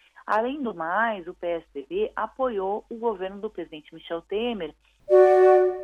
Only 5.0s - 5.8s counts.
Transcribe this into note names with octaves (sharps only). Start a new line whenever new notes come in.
F#4 D5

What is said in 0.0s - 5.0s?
Além do mais, o PSDB apoiou o governo do presidente Michel Temer